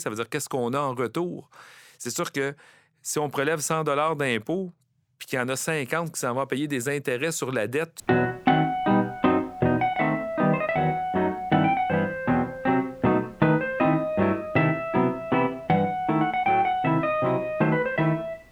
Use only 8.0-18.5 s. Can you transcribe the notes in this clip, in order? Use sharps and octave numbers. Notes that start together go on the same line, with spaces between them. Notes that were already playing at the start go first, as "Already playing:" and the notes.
E2 B2 F#3 F#4
D#3 F#3 A3 C4 F#5
B2 G3 D#4
F#2 F#3 C4 D#4
E2 B2 D#4
F#5
F#5
D#3 A3 C4 E5
D#3 G3 B3 D#4
C5
D#5
E5
E2 D#3 F#3 F#5
F#2 F#3 A3 D#4
G2 D#3 A3 C4 E4 F#5
G5
F#5
G2 E3 B3 E4 C5
E2 B2 F#3 C4
C3 F#3 C4
B2 F#3 A3 D#4
D#3 A3 D#4 B4
C5
D#3 A3 C4 E4 D#5
G2 F#3 A3 E4
C3 D#3 A3 E4 E5
C3 F#3 B3 E4
C3 E3 B3 E4
G2 E3 F#5
D#3 A3 E4
F#5
F#5
A2 F#3 A3 G5
F#5
C3 D#3 A3 E4 E5
D#5
C3 F#3 C4 E4
D#3 F#3 A3 C5
B4
C5
D#3 A3 E4 E5